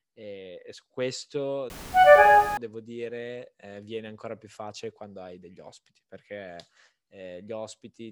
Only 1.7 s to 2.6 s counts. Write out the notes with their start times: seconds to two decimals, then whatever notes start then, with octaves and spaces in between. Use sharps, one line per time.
1.94 F#5
2.05 D5
2.17 G#4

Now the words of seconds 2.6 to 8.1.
devo dire, eh, viene ancora più facile quando hai degli ospiti, perché eh, gli ospiti